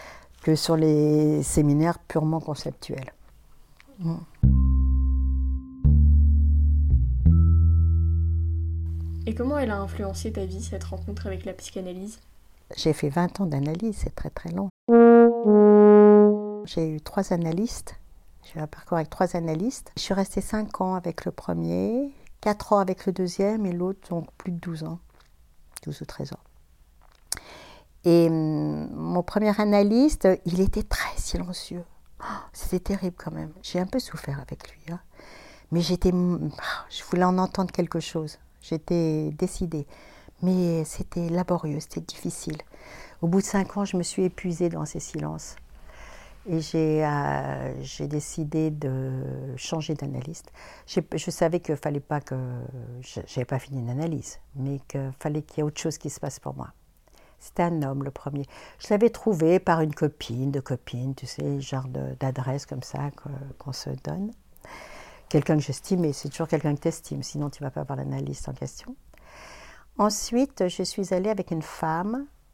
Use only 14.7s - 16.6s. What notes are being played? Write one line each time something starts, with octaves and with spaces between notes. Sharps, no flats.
A#3
G#3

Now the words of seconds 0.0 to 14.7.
que sur les séminaires purement conceptuels. Et comment elle a influencé ta vie, cette rencontre avec la psychanalyse? J'ai fait 20 ans d'analyse, c'est très très long.